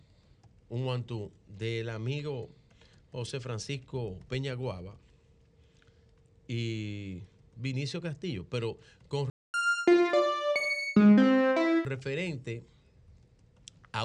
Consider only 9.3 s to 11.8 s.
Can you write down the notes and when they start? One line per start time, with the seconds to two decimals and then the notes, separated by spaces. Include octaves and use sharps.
9.54 F6
9.87 F4
10.13 D5
10.56 C#7
10.96 G#3
11.17 C4
11.56 E4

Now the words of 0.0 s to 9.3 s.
un one-two del amigo José Francisco Peña Guava y Vinicio Castillo, pero con